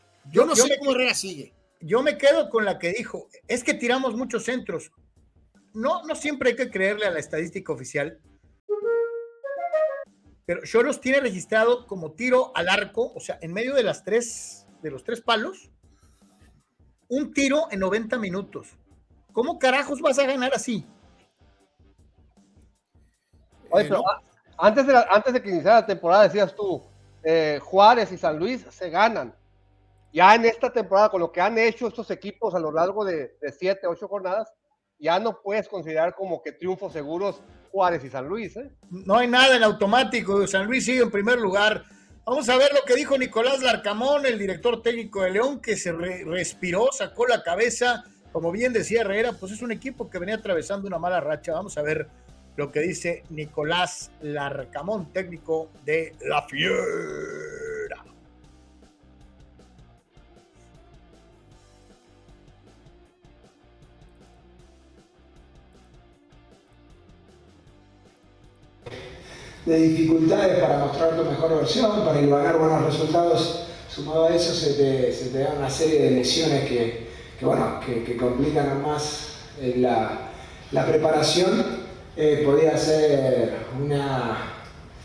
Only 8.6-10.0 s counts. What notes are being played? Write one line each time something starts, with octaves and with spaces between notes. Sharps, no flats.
G#4
A#4
C#5
F5
D#5
C#5